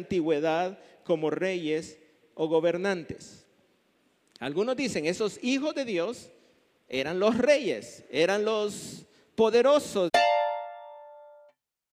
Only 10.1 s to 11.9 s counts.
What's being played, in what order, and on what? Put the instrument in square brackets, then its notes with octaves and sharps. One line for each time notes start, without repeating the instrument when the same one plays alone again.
[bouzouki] D5 F5 A5 A#5